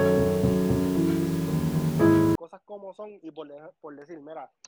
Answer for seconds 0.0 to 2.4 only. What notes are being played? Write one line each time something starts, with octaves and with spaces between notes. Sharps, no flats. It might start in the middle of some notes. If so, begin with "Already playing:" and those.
Already playing: F#2 D#3 A4 C#5
F#2
F#2
F#2
E3
E3
D#2
D#2
G#2 E4 G#4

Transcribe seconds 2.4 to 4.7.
cosas como son y por, por decir, mira,